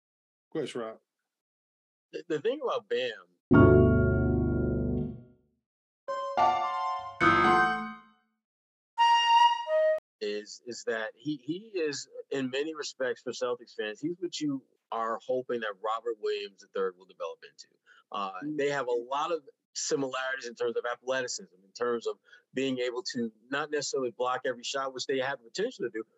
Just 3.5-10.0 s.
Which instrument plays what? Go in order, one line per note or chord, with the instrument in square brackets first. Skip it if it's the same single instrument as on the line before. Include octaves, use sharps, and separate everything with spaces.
[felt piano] G1 D2 B2 A3 C#6 F6
[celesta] C#5 [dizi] C6
[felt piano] F5 F#5 A5 [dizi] D6
[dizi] C6
[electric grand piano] G1 F4 F#6 [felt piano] E3 [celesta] D#6 E6 C#7 [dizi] G6
[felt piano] A3 [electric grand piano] F#5 C6
[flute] A#5
D#5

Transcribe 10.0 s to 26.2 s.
is is that he he is in many respects for Celtics fans, he's what you are hoping that Robert Williams III will develop into. Uh, mm. they have a lot of similarities in terms of athleticism, in terms of being able to not necessarily block every shot, which they have the potential to do,